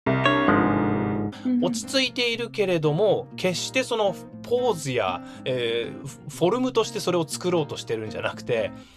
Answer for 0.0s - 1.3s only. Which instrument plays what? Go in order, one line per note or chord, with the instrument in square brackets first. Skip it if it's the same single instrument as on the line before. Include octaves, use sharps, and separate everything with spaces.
[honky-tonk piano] C2 [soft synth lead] D#5
[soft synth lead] D4 [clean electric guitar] C#5
[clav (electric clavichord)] G1 F3 G#3 [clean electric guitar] G#2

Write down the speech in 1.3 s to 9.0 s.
落ち着いているけれども決してそのポーズや、えーフフォルムとしてそれを作ろうとしてるんじゃなくて